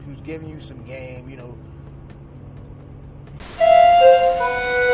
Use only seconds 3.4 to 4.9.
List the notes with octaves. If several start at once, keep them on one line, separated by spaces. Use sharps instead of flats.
E5 F5
C5
B4 F#5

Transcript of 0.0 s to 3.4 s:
who's giving you some game, you know, you